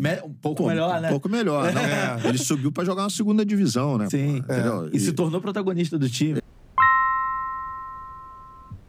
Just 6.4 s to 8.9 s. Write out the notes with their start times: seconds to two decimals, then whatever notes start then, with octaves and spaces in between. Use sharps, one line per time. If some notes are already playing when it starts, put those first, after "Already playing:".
6.78 C6 E6 A#6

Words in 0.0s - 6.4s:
me- Um pouco Pô, melhor, né? Um pouco melhor. Não, É. Ele subiu pra jogar uma segunda divisão, né? Sim. pô, entendeu? E se tornou protagonista do time.